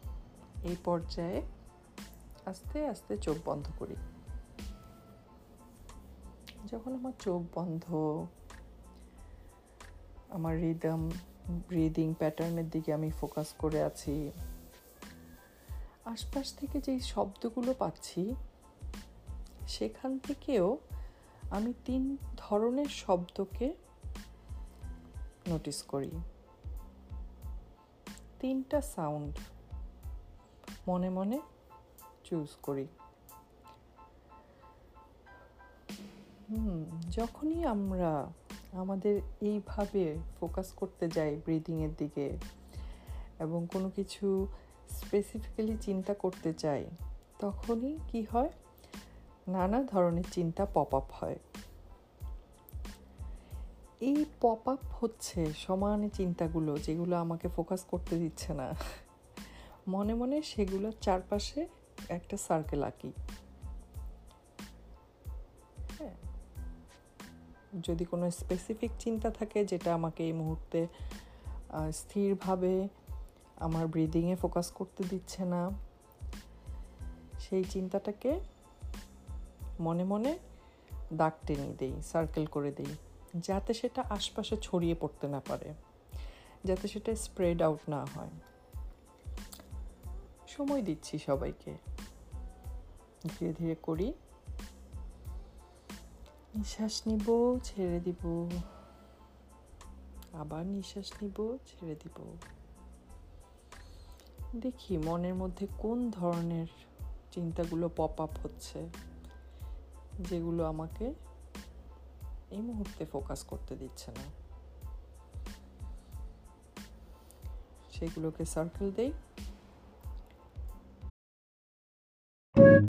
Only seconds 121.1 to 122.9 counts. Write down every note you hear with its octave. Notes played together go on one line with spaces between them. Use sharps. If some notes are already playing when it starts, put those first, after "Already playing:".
A#1 D#2 G#2 C#5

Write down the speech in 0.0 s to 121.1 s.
এই পর্যায়ে আস্তে আস্তে চোখ বন্ধ করি। যখন আমার চোখ বন্ধ আমার রিদম ব্রিদিং প্যাটার্নের দিকে আমি ফোকাস করে আছি। আশপাশ থেকে যেই শব্দগুলো পাচ্ছি, সেখান থেকেও আমি তিন ধরনের শব্দকে নোটিস করি। তিনটা সাউন্ড মনে মনে চুজ করি। হুম, যখনই আমরা আমাদের এইভাবে ফোকাস করতে যাই ব্রিদিংয়ের দিকে এবং কোনো কিছু স্পেসিফিক্যালি চিন্তা করতে চাই, তখনই কি হয়? নানা ধরনের চিন্তা পপ আপ হয়। এই পপ আপ হচ্ছে সমানে চিন্তাগুলো যেগুলো আমাকে ফোকাস করতে দিচ্ছে না। মনে মনে সেগুলোর চারপাশে একটা সার্কেল আঁকি। যদি কোনো স্পেসিফিক চিন্তা থাকে যেটা আমাকে এই মুহূর্তে স্থিরভাবে আমার ব্রিদিংয়ে ফোকাস করতে দিচ্ছে না, সেই চিন্তাটাকে মনে মনে দাগ টেনে দেই সার্কেল করে দেই, যাতে সেটা আশপাশে ছড়িয়ে পড়তে না পারে, যাতে সেটা স্প্রেড আউট না হয়। সময় দিচ্ছি সবাইকে। ধীরে ধীরে করি। নিঃশ্বাস নিব, ছেড়ে দিব। আবার নিঃশ্বাস নিব, ছেড়ে দিব। দেখি মনের মধ্যে কোন ধরনের চিন্তাগুলো পপ আপ হচ্ছে, যেগুলো আমাকে এই মুহূর্তে ফোকাস করতে দিচ্ছে না। সেগুলোকে সার্কেল দেই